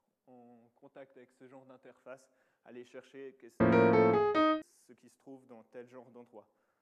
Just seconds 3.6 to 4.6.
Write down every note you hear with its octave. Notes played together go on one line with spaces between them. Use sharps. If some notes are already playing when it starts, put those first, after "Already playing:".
Already playing: A2 F3 A#3 C#4
A#4
A4
G#4
D#4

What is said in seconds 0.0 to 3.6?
en contact avec ce genre d'interface, aller chercher